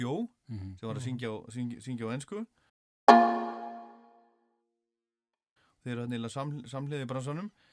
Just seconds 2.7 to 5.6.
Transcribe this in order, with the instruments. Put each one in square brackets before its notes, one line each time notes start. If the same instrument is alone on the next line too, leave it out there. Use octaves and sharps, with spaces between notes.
[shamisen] A#3 F4 G#5